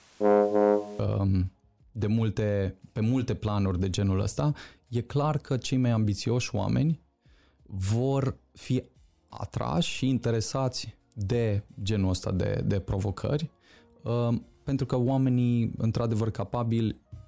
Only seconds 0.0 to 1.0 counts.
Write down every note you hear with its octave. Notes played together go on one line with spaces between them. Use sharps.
G#2
G#2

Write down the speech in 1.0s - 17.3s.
um, de multe, pe multe planuri de genul ăsta, e clar că cei mai ambițioși oameni vor fi atrași și interesați de genul ăsta de, de provocări, um, pentru că oamenii, într-adevăr, capabili